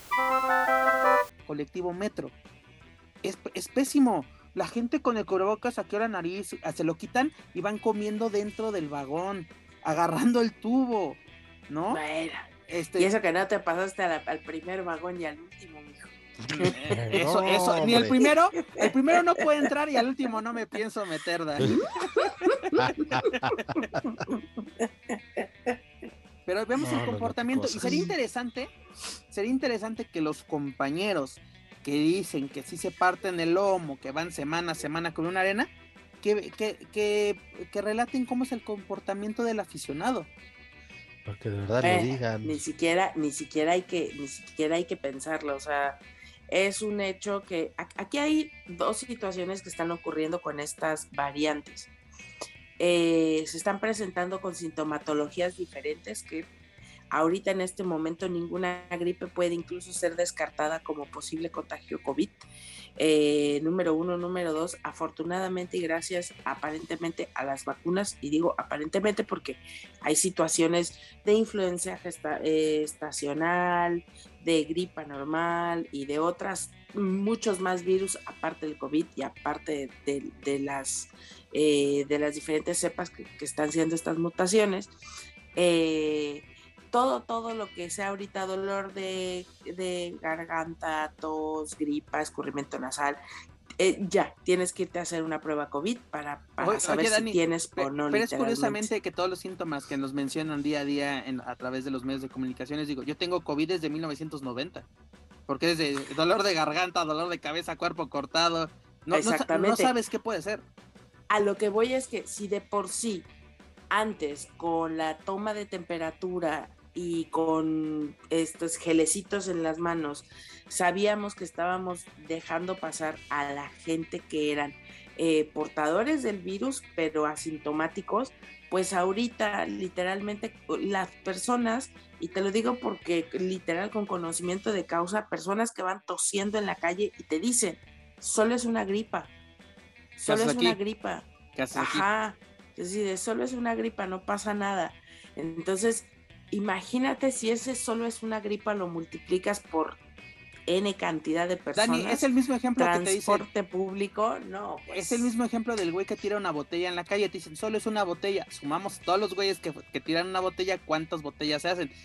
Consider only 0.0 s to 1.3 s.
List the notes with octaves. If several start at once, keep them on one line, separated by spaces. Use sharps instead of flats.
B5 D6
C4
C6 E6
C4
F#5 A5
C4 E5 G5
C5 E5
C4
B4 D5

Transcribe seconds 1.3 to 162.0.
colectivo metro es, pésimo. La gente con el cubrebocas a qué hora nariz se lo quitan y van comiendo dentro del vagón, agarrando el tubo, ¿no? Bueno, este... Y eso que no te pasaste al primer vagón y al último, mijo. Eso, eso, ni el primero, el primero no puede entrar y al último no me pienso meter, Dani. Pero vemos el comportamiento y sería interesante, sería interesante que los compañeros que dicen que sí se parten el lomo, que van semana a semana con una arena, que, que, que, relaten cómo es el comportamiento del aficionado. Porque de verdad lo eh, digan. Ni siquiera, ni siquiera hay que, ni siquiera hay que pensarlo. O sea, es un hecho que aquí hay dos situaciones que están ocurriendo con estas variantes. Eh, se están presentando con sintomatologías diferentes que Ahorita en este momento ninguna gripe puede incluso ser descartada como posible contagio COVID. Eh, número uno, número dos, afortunadamente y gracias aparentemente a las vacunas, y digo aparentemente porque hay situaciones de influencia eh, estacional, de gripa normal y de otras, muchos más virus aparte del COVID y aparte de, las, eh, de las diferentes cepas que, están siendo estas mutaciones. Eh, todo, todo lo que sea ahorita dolor de, garganta, tos, gripa, escurrimiento nasal, eh, ya, tienes que irte a hacer una prueba COVID para, saber si tienes o no. Pero es curiosamente que todos los síntomas que nos mencionan día a día a través de los medios de comunicaciones, digo, yo tengo COVID desde 1990, porque es de dolor de garganta, dolor de cabeza, cuerpo cortado, no, Exactamente. no sabes qué puede ser. A lo que voy es que si de por sí antes con la toma de temperatura y con estos gelecitos en las manos, sabíamos que estábamos dejando pasar a la gente que eran eh, portadores del virus, pero asintomáticos, pues ahorita literalmente las personas, y te lo digo porque literal con conocimiento de causa, personas que van tosiendo en la calle y te dicen, solo es una gripa, solo es una gripa. Ajá, es decir, solo es una gripa, no pasa nada. Entonces, imagínate si ese solo es una gripa, lo multiplicas por N cantidad de personas. Dani, es el mismo ejemplo que te dice. Transporte público, no. Pues. Es el mismo ejemplo del güey que tira una botella en la calle. Te dicen, solo es una botella. Sumamos todos los güeyes que, tiran una botella, ¿cuántas botellas se hacen?